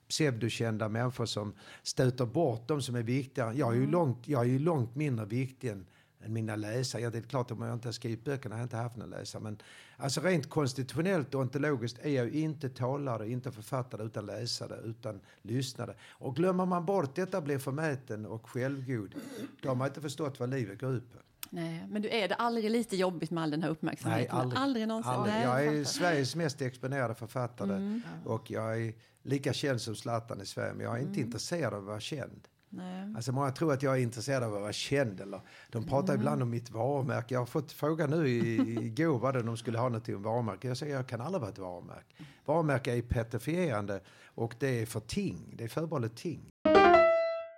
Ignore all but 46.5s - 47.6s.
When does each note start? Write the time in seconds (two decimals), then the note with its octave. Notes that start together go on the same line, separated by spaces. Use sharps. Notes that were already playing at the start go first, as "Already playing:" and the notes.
46.65 D#4
46.75 G4
46.84 F4
46.94 E5